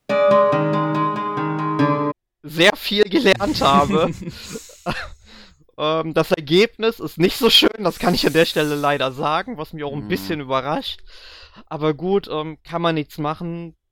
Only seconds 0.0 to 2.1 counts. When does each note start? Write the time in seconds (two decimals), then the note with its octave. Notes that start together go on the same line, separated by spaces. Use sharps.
0.09 G#3 D5
0.31 G#3
0.52 D#3
0.73 G#3
0.94 G#3
1.16 G#3
1.37 D#3
1.59 G#3
1.79 D3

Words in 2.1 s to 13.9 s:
sehr viel gelernt habe. ähm, das Ergebnis ist nicht so schön, das kann ich an der Stelle leider sagen, was mich auch ein Mhm. bisschen überrascht. Aber gut, ähm, kann man nichts machen.